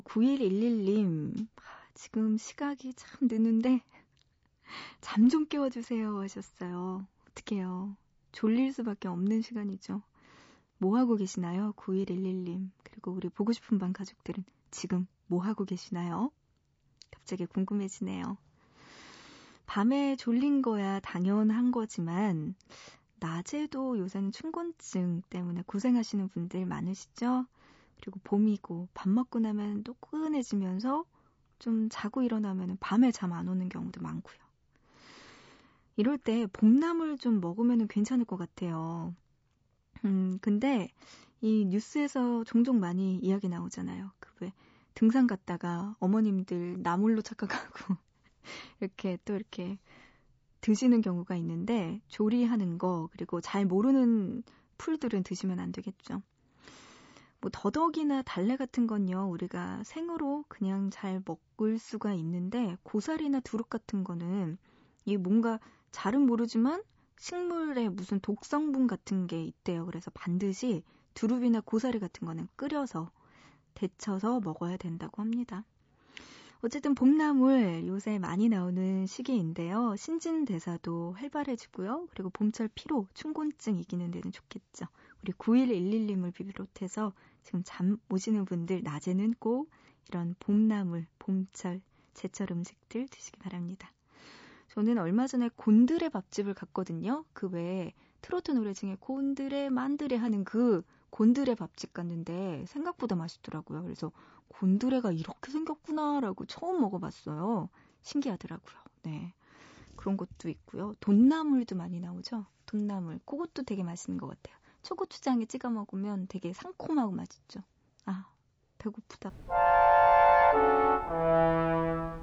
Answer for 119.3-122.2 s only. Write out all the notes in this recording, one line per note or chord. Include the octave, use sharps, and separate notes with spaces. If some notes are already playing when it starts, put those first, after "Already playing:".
A#4 C5 D5 F5 F#5 A5
C#4 D4 F#4 A4
E3